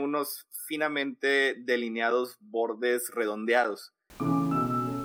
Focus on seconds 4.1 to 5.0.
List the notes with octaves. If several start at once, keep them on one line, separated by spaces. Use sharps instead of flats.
C#3 E3 A3 C#4 D6
B2 E6
A3 C#4